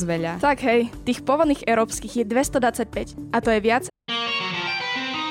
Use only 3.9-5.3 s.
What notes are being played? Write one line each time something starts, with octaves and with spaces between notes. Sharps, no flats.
A#3
C#5
F#3
F3
G5
B4
C4
D#4